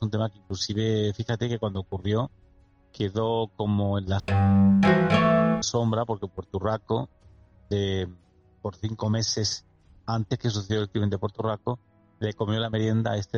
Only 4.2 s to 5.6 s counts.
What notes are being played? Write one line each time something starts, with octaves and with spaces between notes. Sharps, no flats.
G2
E3 F3 F#4
E3 A3 C#5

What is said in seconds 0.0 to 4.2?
un tema que inclusive, fíjate que cuando ocurrió, quedó como en la